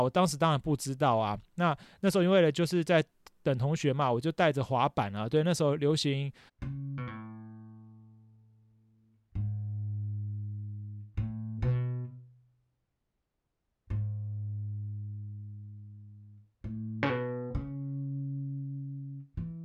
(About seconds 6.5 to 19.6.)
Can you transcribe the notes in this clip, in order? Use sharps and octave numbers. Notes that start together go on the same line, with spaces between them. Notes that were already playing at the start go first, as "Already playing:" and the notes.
C#3
B2
A2
G#2
A2
B2
G#2
A2
C#3
B2
C#3
E3